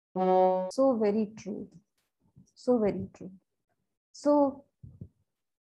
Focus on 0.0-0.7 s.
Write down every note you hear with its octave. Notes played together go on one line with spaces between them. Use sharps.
F#3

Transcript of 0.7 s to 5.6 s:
so very true. So very true. So